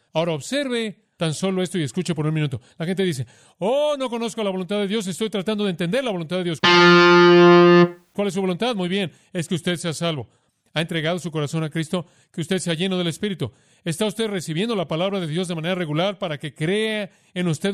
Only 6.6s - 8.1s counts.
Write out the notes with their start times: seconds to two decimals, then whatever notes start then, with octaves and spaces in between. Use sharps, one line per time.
6.64 F3